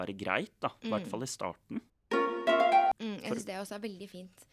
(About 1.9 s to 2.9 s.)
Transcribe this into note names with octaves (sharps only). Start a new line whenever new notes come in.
C#4 F4 A#4
C#4 F4 A#4 E5
F5
G5